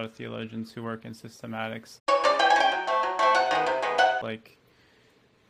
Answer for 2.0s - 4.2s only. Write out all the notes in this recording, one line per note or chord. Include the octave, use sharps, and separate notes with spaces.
E3 C#5
G#3 C#4 D5
E3 G5
G#5
G#3 C#4 G5
F#3
A3 C4
F#3
A3 C4
C3 F#5
D#3 G#3 B3
C3
D#3 G#3 B3
C3 F#5